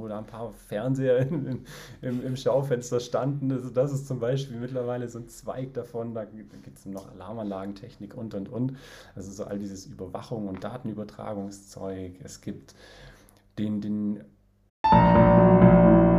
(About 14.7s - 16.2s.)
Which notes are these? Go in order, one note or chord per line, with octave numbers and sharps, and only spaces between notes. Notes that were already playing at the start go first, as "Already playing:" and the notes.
A5
A#1 A#5
A#1
F#3
A#1
A2